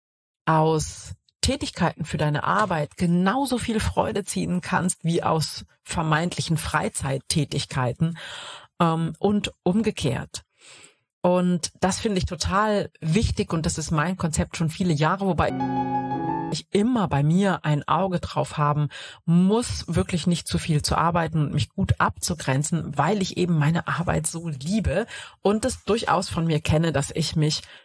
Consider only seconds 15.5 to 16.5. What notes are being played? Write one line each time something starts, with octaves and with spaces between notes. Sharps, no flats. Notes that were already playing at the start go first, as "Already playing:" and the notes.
Already playing: C3 F#3 F#5
G#5
G#5
G#5
C#3 E3 G#5
A5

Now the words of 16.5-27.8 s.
ich immer bei mir ein Auge drauf haben muss, wirklich nicht zu viel zu arbeiten und mich gut abzugrenzen, weil ich eben meine Arbeit so liebe und es durchaus von mir kenne, dass ich mich